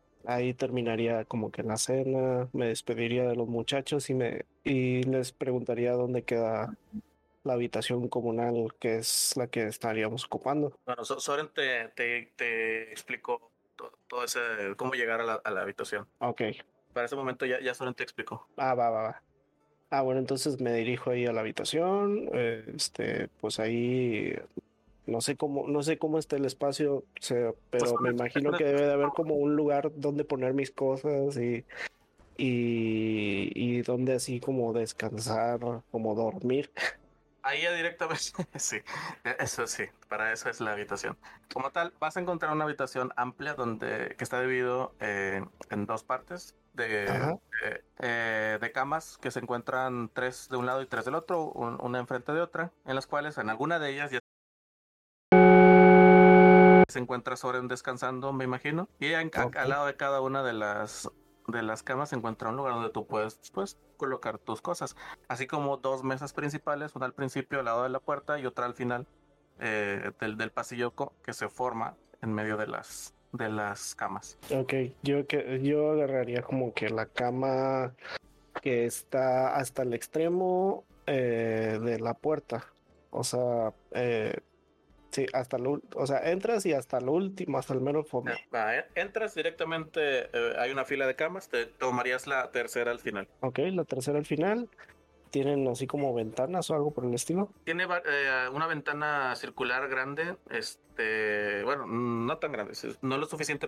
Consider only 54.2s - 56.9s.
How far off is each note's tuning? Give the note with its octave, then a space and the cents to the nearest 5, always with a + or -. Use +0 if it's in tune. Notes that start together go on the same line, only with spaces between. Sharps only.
F#3 -20 G#4 +15 F#5 +20